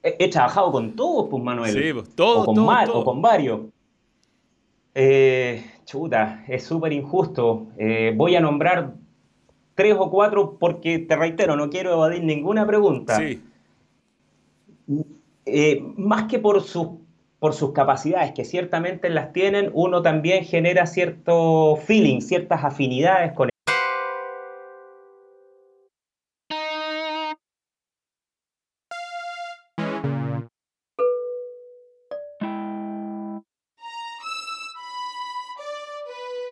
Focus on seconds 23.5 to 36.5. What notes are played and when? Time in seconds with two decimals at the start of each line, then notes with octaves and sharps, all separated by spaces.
23.67 G4 B4 C5 F5 F#5
26.51 D#4
28.91 F5
29.78 E3 G#3 C#4
30.04 A#2 C#3
30.99 A4 B4
32.11 D5
32.41 G#3 E4 G5
33.83 A#5
34.23 E6
34.77 B5
35.60 D5
36.06 B4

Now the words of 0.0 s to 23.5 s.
He, trabajado con todos, pues, Manuel. Sí, pues, todos. O con, o con varios. Eh, chuta, es súper injusto. Eh, voy a nombrar tres o cuatro porque, te reitero, no quiero evadir ninguna pregunta. Sí. Eh, más que por sus, por sus capacidades, que ciertamente las tienen, uno también genera cierto feeling, ciertas afinidades con